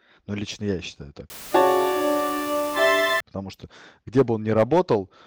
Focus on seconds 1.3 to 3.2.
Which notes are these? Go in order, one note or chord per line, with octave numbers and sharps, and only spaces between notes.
C#3 F#4 C#5 D5 A5
D4
G4 E5 C6 A6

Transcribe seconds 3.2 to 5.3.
Потому что где бы он ни работал,